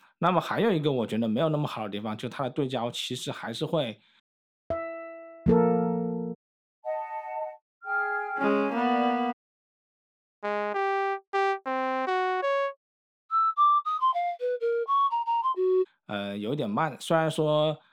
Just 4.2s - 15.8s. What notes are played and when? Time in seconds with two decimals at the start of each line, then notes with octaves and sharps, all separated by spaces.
4.70 E5
5.46 F3 A#3 A4 A#4
6.84 D#5 F#5 A5
7.84 G#4 G5 F6
8.38 G#3 C#4
8.71 A#3 B3 D5
10.43 G#3
10.74 G4
11.34 G4
11.66 C4
12.07 F#4
12.43 C#5
13.31 E6
13.57 D6
13.85 D#6
14.01 C6
14.14 F5
14.40 B4
14.61 A#4
14.87 C#6
15.11 A#5
15.26 A#5
15.43 C6
15.56 F#4